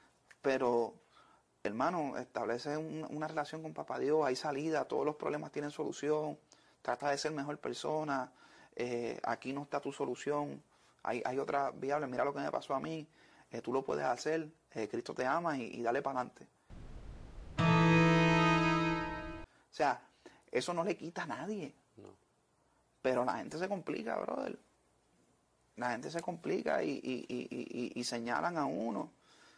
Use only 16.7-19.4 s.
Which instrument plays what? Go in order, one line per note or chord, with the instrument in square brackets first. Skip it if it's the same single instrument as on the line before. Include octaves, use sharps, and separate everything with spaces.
[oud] E3 [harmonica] D#4 E4 [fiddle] A4 D#6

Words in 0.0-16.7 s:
pero hermano, establece un- una relación con Papá Dios, hay salida, todos los problemas tienen solución, trata de ser mejor persona, eh, aquí no está tu solución, hay, hay otra viable, mira lo que me pasó a mí, eh, tú lo puedes hacer, eh, Cristo te ama y, y dale para adelante.